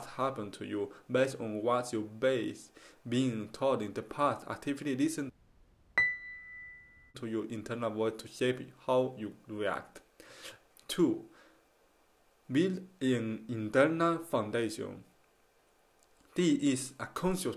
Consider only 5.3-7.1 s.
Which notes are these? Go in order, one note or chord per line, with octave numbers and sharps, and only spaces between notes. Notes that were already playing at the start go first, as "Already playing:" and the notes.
B6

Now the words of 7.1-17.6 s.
to your internal voice to shape how you react 2 build an internal foundation this is a conscious